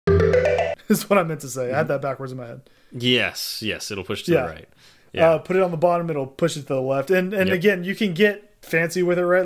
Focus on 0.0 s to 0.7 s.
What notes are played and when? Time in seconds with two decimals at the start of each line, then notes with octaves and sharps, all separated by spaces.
0.07 F2 E3 G4
0.20 A4
0.33 B4
0.45 D5
0.58 E5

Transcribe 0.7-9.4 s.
Is what I meant to say. I had that backwards in my head. Yes, yes, it'll push to Yeah. the right. Yeah. Uh, put it on the bottom, it'll push it to the left. And and Yep. again, you can get fancy with it, right?